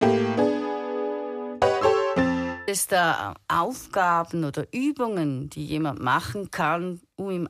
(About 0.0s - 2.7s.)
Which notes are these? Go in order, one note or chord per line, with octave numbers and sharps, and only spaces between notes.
A2 A3 A#3 G4
B3 D4 G#4
G4 B4 C#5 D#5 F#5
G4 A4 C#5 C6 E6
F2 C4 A6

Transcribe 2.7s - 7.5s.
es da Aufgaben oder Übungen, die jemand machen kann, um im